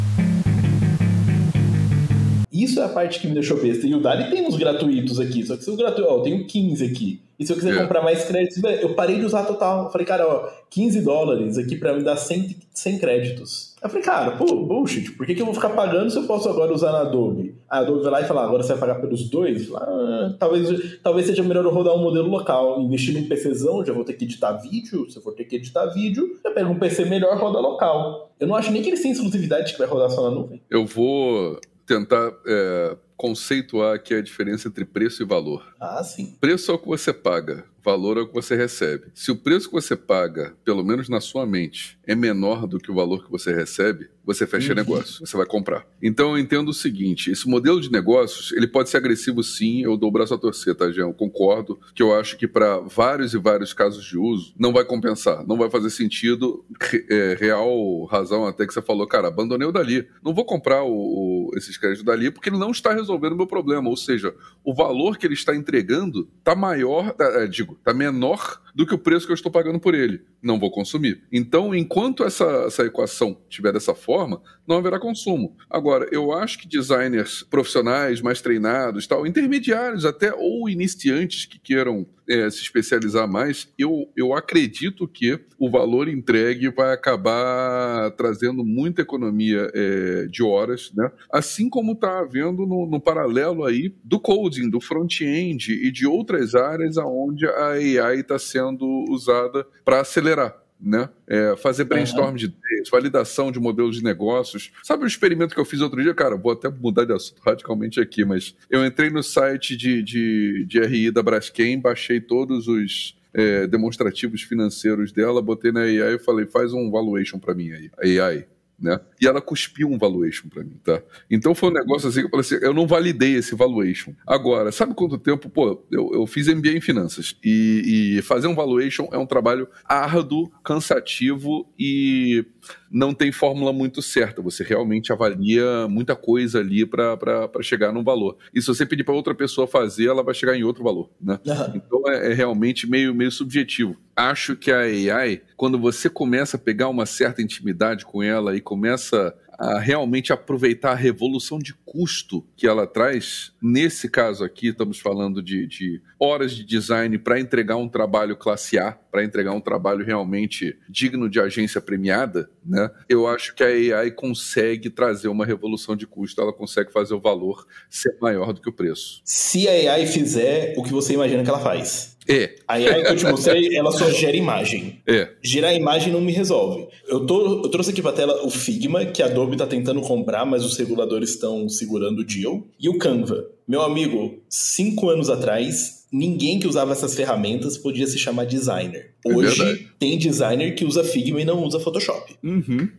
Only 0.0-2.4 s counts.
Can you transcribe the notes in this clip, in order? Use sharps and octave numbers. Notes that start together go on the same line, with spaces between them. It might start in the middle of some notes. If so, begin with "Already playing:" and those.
Already playing: G#2
F3 G#3
G#2 D#3 F#3
D#3
D3 F3
D#3 F#3
G#2 F3 G#3
D#3 F#3
G#2 D3 F3
D#3
D3
G#2 D3